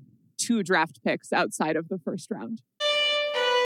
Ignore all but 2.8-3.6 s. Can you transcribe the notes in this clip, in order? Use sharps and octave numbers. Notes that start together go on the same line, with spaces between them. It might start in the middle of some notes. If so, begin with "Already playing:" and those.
Already playing: D5
B4